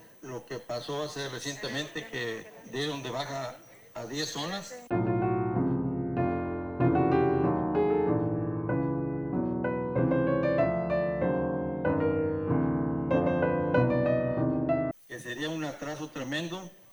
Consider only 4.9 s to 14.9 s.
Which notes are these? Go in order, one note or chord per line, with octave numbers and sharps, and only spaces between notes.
B1 A2 F#3 F4
F4
F#4
C#2 C3 F3
F1 F2 C3 F4
F1 E2 C#3 E3 F4
F#4
G4
D#2 D#3 F#3
G#4
A4
A#1 G#2 E3
C#2 C#3 E3 B4
E2 B2 F#3
B4
C#2 C3 E3 C5
C5
C#5
D5
D2 D3 F3 E5
D5
D#2 C#3 F#3 C5
G#1 F#2 D#3 B4
A#4
D2 C3 E3
G1 F2 D3 F3 C5
C5
B4
C2 B2 F#3 B4
D5
D#5
E2 C3 D#3
E5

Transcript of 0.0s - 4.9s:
lo que pasó hace recientemente, que dieron de baja a 10 zonas,